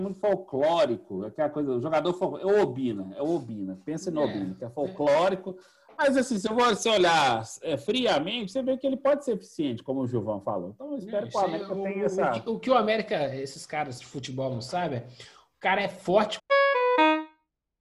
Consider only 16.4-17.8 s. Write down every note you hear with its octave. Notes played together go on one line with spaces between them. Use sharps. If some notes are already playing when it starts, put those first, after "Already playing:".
C#5
B4
D#4